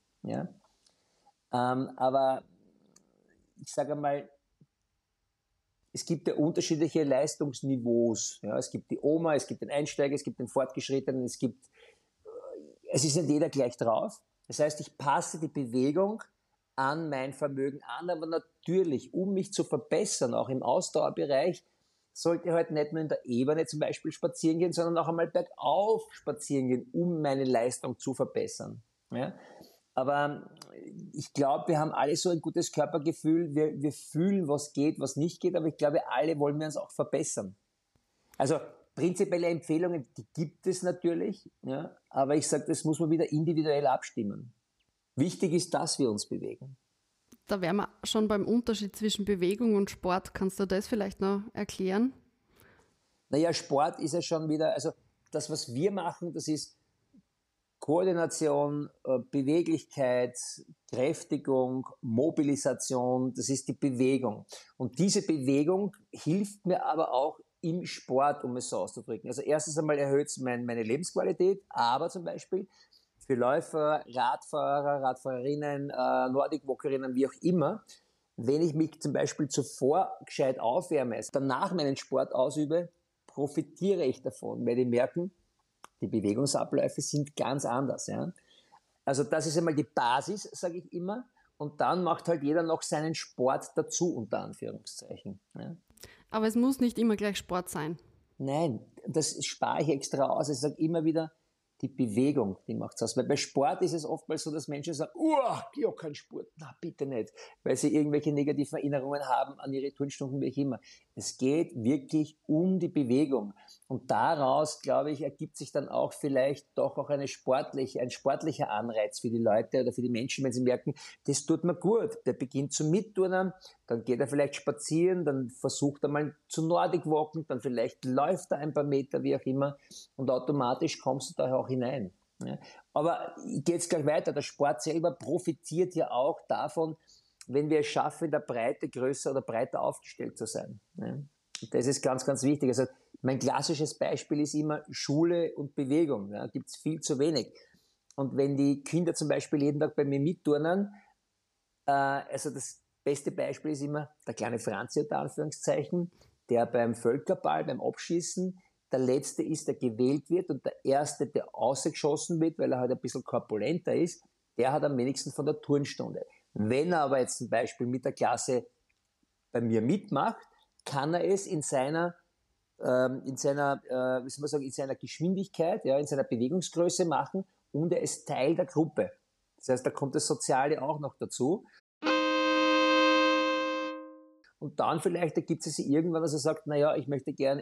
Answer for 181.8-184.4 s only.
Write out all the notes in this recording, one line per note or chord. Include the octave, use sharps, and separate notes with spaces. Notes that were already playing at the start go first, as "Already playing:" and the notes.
D#4 C5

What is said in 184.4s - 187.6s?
Und dann vielleicht ergibt es sich irgendwann, dass er sagt, na ja, ich möchte gerne